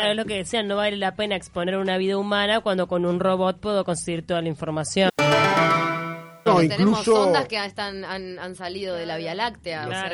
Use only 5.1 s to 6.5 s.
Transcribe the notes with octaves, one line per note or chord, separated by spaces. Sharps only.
D3 D4
A2 A3
G3
E3
E3